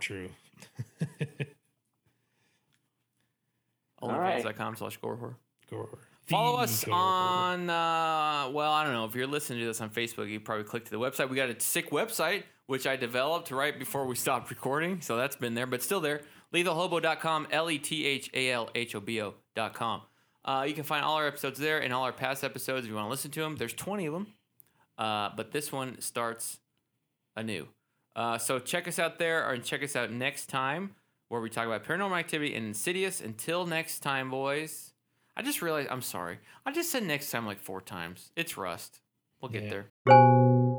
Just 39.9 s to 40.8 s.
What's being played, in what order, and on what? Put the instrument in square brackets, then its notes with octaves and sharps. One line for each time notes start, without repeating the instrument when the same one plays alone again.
[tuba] B2 [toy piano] G4 C5 G#5